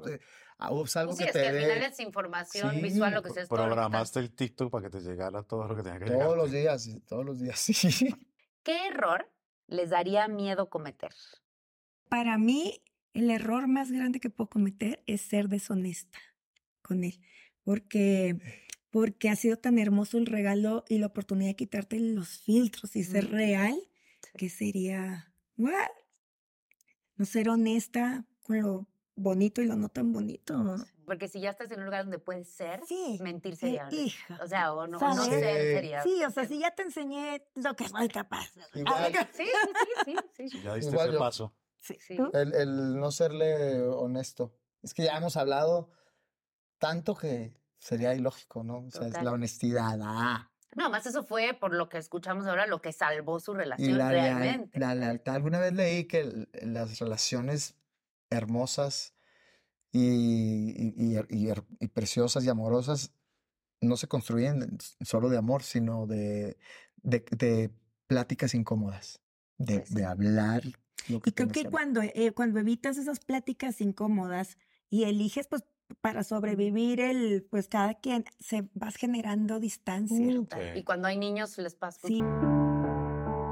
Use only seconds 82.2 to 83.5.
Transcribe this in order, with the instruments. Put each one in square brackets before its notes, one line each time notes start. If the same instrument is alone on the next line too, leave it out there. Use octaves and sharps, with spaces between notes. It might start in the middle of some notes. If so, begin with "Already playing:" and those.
Already playing: [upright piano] D2 [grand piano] A3
[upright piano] D3
D2
A3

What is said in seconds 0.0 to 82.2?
este, ah, algo Sí, que es te que al final es información Sí, visual, lo que sea. Programaste el TikTok para que te llegara todo lo que tenía que llegar. todos los días, todos los días, sí. ¿Qué error les daría miedo cometer? Para mí, el error más grande que puedo cometer es ser deshonesta con él. Porque, porque ha sido tan hermoso el regalo y la oportunidad de quitarte los filtros y ser real, que sería, ¿what? No ser honesta con lo bonito y lo no tan bonito. Porque si ya estás en un lugar donde puedes ser, Sí. mentir sería. Sí, hija. O sea, o no, no ser sería. Sí, o sea, si ya te enseñé lo que soy capaz. Igual. Sí, sí, sí, sí, ya diste Igual ese yo. paso. Sí. Sí. El, el no serle honesto. Es que ya hemos hablado tanto que sería ilógico, ¿no? O sea, es la honestidad. Ah. No, más eso fue por lo que escuchamos ahora, lo que salvó su Y relación la, realmente. la lealtad. Alguna vez leí que el- las relaciones hermosas y, y- y- y- y preciosas y amorosas no se construyen solo de amor, sino de, de, de pláticas incómodas, de, Pues sí. de hablar. lo Y creo que hablar. cuando, eh, cuando evitas esas pláticas incómodas y eliges, pues, para sobrevivir el, pues cada quien se vas generando distancia. Mm. Y cuando hay niños les pasa, Sí.